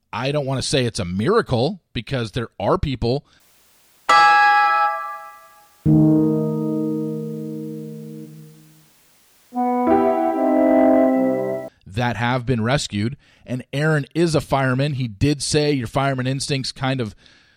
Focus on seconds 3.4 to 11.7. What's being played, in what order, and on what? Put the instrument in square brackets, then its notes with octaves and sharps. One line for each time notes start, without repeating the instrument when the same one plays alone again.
[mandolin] E5 [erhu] G#5 [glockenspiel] D6
[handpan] D#3 A3 D#4
[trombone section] B3 [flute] F#5
[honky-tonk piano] E4 G4
[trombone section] C4 [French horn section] D#4 [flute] E5
[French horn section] C3 G3